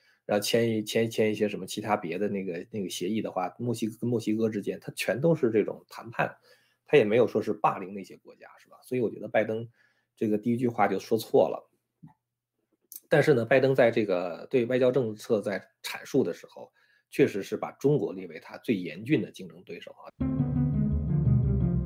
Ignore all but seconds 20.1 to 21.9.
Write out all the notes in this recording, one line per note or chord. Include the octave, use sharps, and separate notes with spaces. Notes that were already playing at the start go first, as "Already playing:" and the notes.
D2 C4
D3 B3
D3 B3
D2 G#3
D2
D3 F3
B2 G#3
C2 G3
C2 F3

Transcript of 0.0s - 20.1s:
然后签一签签一些什么其他别的那个那个协议的话，墨西哥跟墨西哥之间，它全都是这种谈判，他也没有说是霸凌那些国家是吧？所以我觉得拜登这个第一句话就说错了。但是呢，拜登在这个对外交政策在阐述的时候，确实是把中国列为他最严峻的竞争对手啊。